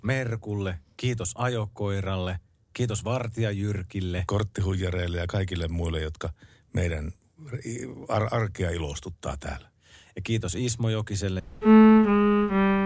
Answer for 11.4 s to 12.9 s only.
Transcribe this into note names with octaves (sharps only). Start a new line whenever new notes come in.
A3
G#3
G3